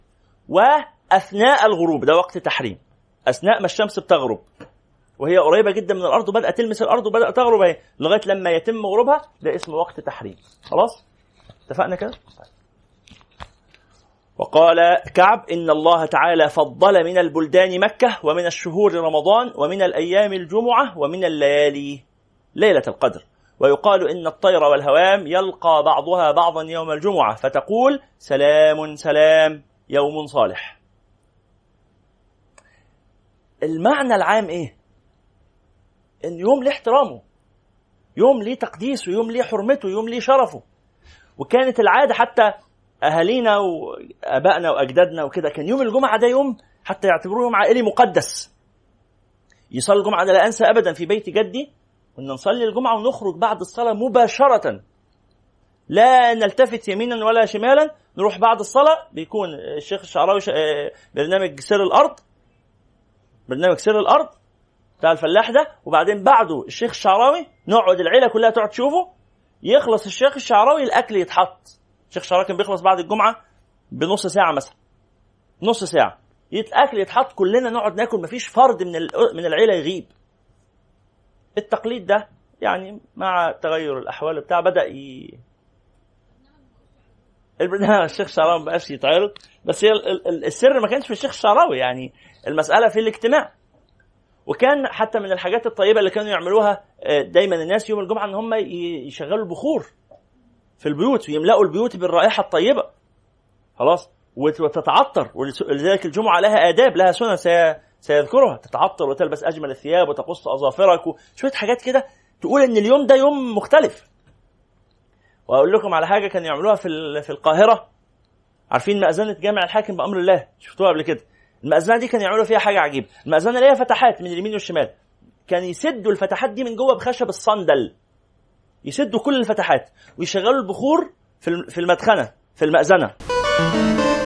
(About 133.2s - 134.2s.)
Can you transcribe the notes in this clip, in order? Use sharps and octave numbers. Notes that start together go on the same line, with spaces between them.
B4
D5 C#6 F#6
E3
A3 D#4
D4 C5